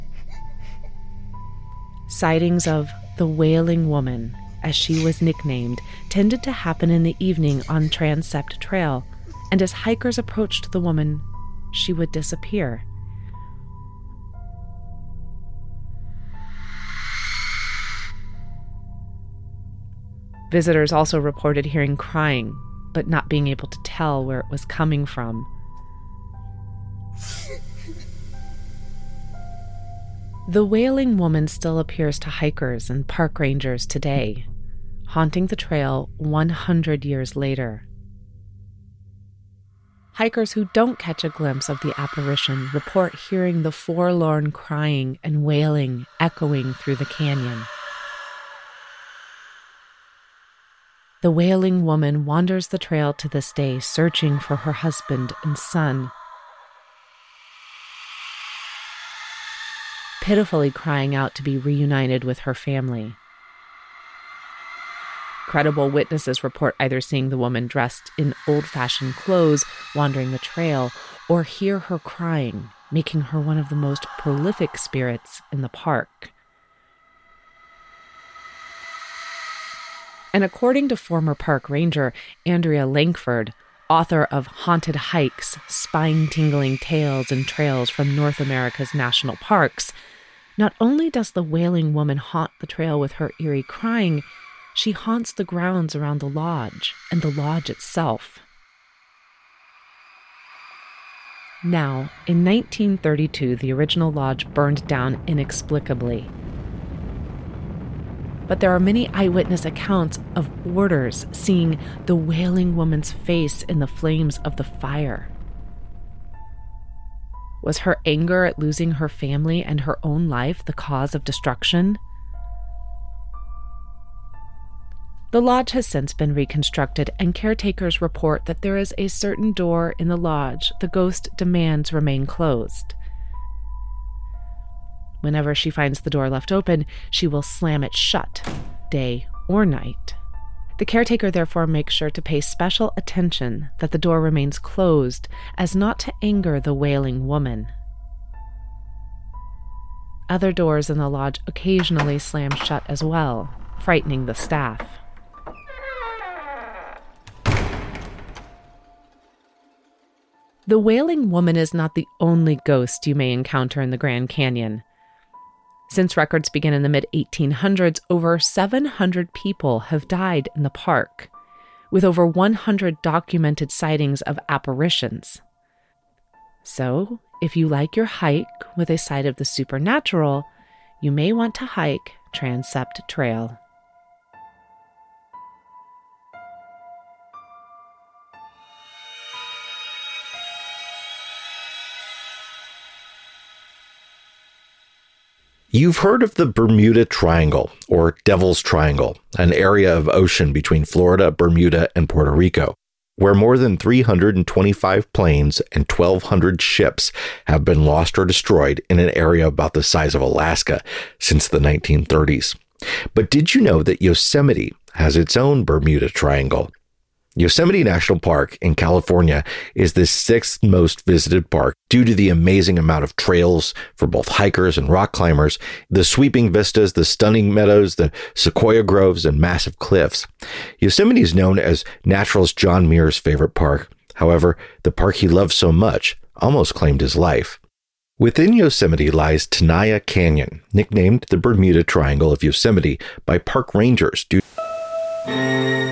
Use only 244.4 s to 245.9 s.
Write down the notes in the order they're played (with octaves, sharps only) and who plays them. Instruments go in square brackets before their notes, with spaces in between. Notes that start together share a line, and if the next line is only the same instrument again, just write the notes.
[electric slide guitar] E5
[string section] C3 A#6 [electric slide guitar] A3 A4